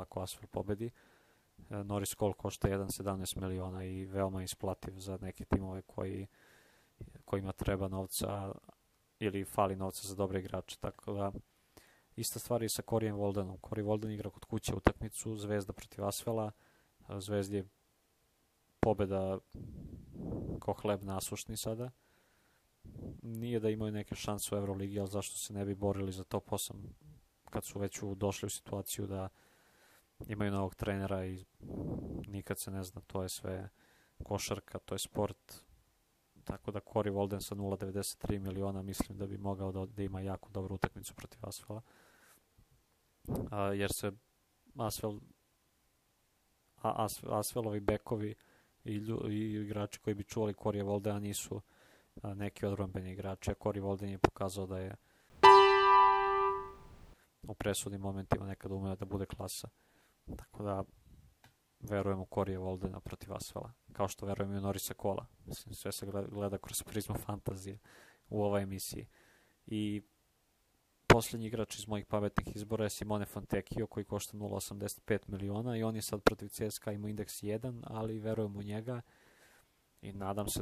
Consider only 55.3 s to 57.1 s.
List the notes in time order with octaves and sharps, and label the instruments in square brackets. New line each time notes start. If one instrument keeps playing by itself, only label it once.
[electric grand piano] G4 A5 B5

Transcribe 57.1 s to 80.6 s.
u presudnim momentima nekad umeo da bude klasa. Tako da verujem u Korije Voldena protiv Asfela, kao što verujem i u Norisa Kola. Mislim, sve se gleda, gleda kroz prizmu fantazije u ovoj emisiji. I poslednji igrač iz mojih pametnih izbora je Simone Fontecchio koji košta 0,85 miliona i on je sad protiv CSKA ima indeks 1, ali verujem u njega i nadam se